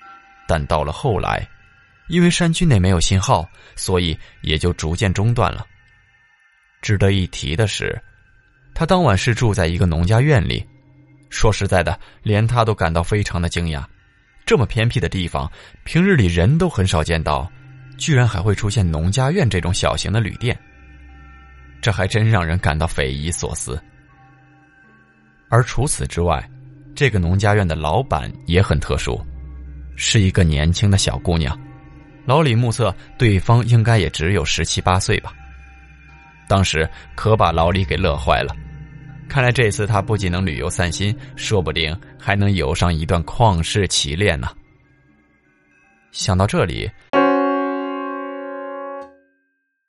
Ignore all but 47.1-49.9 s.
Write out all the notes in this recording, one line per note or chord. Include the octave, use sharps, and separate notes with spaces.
C#4 F#4 C5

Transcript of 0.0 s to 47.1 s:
但到了后来，因为山区内没有信号，所以也就逐渐中断了。值得一提的是，他当晚是住在一个农家院里。说实在的，连他都感到非常的惊讶：这么偏僻的地方，平日里人都很少见到，居然还会出现农家院这种小型的旅店。这还真让人感到匪夷所思。而除此之外，这个农家院的老板也很特殊，是一个年轻的小姑娘。老李目测对方应该也只有十七八岁吧。当时可把老李给乐坏了，看来这次他不仅能旅游散心，说不定还能有上一段旷世奇恋呢。想到这里，